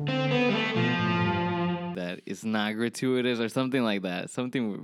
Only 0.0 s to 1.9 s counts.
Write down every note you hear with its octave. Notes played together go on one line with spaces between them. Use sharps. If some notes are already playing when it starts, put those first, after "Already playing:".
Already playing: D3
C4
B3
G3
A3
B2 F3
A2
G2